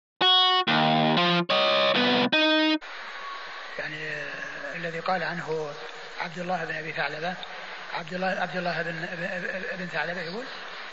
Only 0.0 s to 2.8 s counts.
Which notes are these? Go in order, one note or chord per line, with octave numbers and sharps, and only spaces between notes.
F#4
D#2
F3 F4
C#5 D#5
C2 B3
D#4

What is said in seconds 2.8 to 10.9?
يعني آه، الذي قال عنه عبد الله بن أبي ثعلبة عبد الله عبد الله بن بن ثعلبة يقول؟